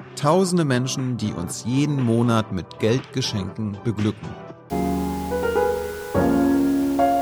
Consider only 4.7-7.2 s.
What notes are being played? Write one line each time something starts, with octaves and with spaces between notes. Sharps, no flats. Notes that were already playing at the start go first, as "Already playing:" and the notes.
Already playing: D#2 C#3 F#3 F4 G#4
B4
A#4
G#4 B4
C#2 C#3 F3 A#3 C#4 A#4 C#5
C#5 F5